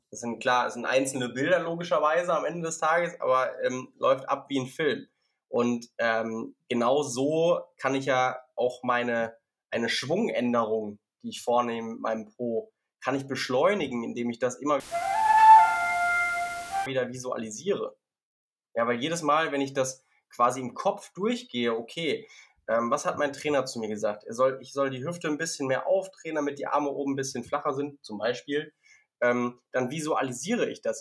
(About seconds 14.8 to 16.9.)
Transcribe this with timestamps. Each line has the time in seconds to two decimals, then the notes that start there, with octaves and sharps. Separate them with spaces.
14.92 F5
15.02 G5
15.14 A5
15.25 A5
15.36 A5
15.54 G5
15.59 F5
16.71 G5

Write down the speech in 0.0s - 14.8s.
Das sind klar, das sind einzelne Bilder logischerweise am Ende des Tages, aber ähm, läuft ab wie ein Film. Und ähm, genau so kann ich ja auch meine eine Schwungänderung, die ich vornehme mit meinem Pro, kann ich beschleunigen, indem ich das immer